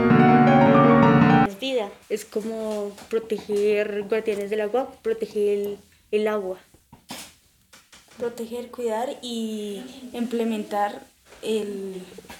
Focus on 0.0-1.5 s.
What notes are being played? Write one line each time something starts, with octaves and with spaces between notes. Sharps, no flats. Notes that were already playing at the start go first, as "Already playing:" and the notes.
Already playing: B2 A#3
D3
F#5
A#3
C#4 G5
A#5
D3
D6
A#3
C#6
D3 A#5
D3
G5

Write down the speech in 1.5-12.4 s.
es vida, es como proteger guardianes del agua, proteger el, agua. Proteger, cuidar y implementar el,